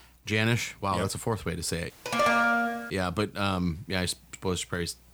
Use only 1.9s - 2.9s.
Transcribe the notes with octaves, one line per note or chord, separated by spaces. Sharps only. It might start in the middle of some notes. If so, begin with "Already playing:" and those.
B4
A#3
D5
A#3